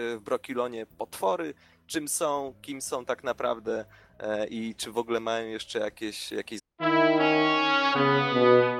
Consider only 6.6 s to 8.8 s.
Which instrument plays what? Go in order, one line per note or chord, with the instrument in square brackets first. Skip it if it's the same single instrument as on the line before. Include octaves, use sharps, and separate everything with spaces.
[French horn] D#3 [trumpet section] E4
[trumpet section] C#4
[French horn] C#3 [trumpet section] B3
[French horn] B2